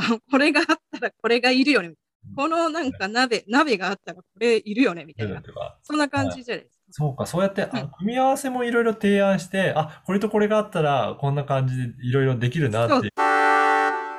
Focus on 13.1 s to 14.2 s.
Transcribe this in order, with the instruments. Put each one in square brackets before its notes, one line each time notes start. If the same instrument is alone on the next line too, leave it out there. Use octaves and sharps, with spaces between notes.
[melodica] D4 F#4 G4 A4